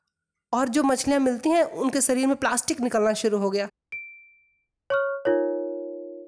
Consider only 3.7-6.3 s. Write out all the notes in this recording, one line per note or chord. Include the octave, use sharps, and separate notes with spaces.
D7
C#5 C#6 F6
D#4 F4 A#4 C#5